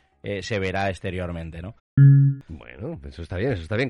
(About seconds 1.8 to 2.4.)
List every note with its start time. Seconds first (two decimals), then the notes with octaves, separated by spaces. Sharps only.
1.97 C#3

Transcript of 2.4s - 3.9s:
Bueno, eso está bien, eso está bien.